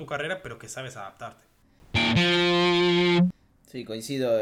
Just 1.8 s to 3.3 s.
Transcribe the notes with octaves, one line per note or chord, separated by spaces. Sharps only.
A#2 G5
F3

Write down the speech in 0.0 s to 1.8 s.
tu carrera, pero que sabes adaptarte.